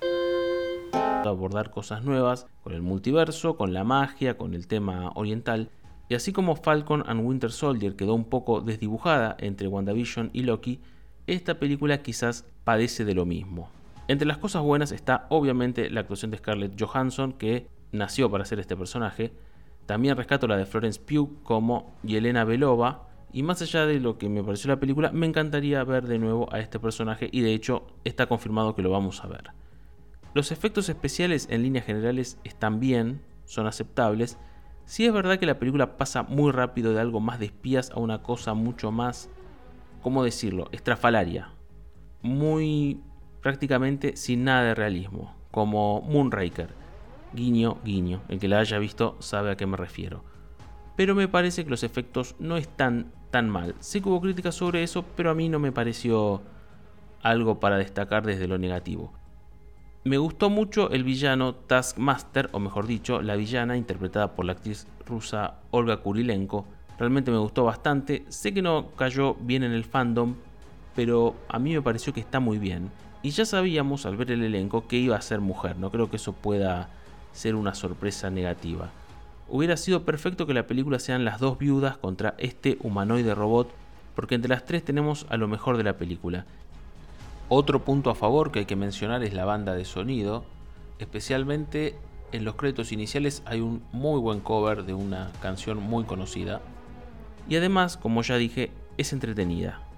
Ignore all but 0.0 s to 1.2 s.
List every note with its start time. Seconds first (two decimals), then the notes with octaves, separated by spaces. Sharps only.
0.02 F4 C5
0.93 G#3 A3 C4